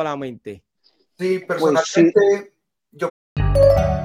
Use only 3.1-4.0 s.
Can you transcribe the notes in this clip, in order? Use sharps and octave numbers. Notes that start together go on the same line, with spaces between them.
G1 G2 D3
C#5
D5
E5
D2 D3 F#3 F#5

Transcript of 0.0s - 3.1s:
la mente? Sí, pues personalmente yo